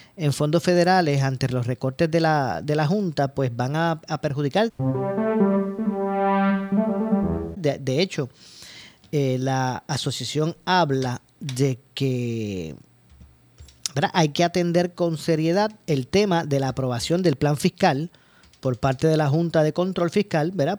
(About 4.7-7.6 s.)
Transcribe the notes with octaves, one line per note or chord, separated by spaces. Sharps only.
C3
G3
A3
G3
A3
G3
G3
A3
G3
A3
G3
E2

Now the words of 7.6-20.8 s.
De, hecho, eh, la asociación habla de que hay que atender con seriedad el tema de la aprobación del plan fiscal por parte de la Junta de Control Fiscal, ¿verdad?